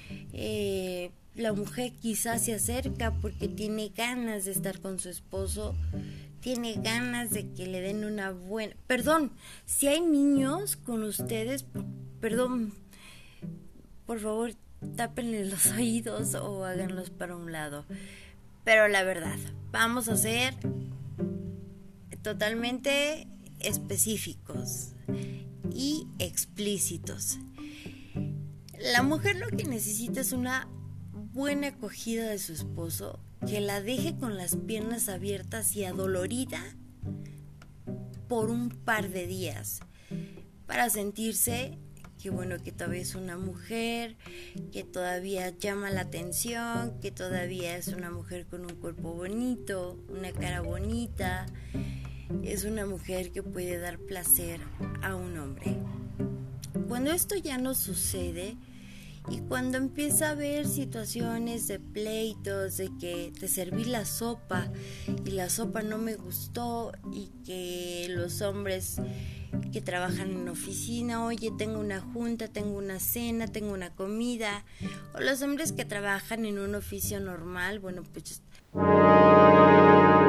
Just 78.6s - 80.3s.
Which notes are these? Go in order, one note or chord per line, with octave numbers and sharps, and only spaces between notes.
F#2 D3 G#3 D#4 G#4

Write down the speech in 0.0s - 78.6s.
eh, la mujer quizás se acerca porque tiene ganas de estar con su esposo, tiene ganas de que le den una buena... Perdón, si hay niños con ustedes, perdón, por favor, tápenle los oídos o háganlos para un lado. Pero la verdad, vamos a ser totalmente específicos y explícitos. La mujer lo que necesita es una buena acogida de su esposo, que la deje con las piernas abiertas y adolorida por un par de días, para sentirse que bueno, que todavía es una mujer, que todavía llama la atención, que todavía es una mujer con un cuerpo bonito, una cara bonita, es una mujer que puede dar placer a un hombre. Cuando esto ya no sucede, y cuando empieza a haber situaciones de pleitos, de que te serví la sopa y la sopa no me gustó y que los hombres que trabajan en oficina, oye, tengo una junta, tengo una cena, tengo una comida, o los hombres que trabajan en un oficio normal, bueno, pues